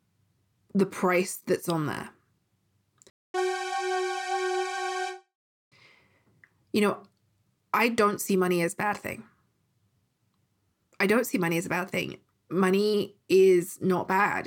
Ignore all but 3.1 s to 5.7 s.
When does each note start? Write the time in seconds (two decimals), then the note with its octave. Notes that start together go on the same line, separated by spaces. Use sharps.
3.34 F#4 G5